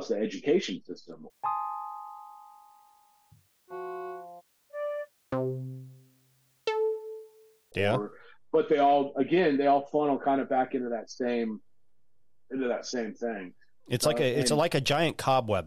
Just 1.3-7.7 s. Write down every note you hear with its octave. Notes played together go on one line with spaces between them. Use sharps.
G#5 A5 C6 D#6
F3 F#4
D5
C3
A4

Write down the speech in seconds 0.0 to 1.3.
it's the education system.